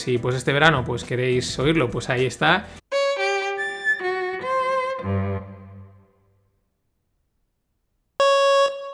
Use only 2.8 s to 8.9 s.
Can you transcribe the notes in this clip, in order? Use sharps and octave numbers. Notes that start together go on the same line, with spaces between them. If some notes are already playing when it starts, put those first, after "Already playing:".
C#5
G4
A6
F#4
C5
G2
C#5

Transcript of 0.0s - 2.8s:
si pues este verano pues queréis oírlo, pues ahí está.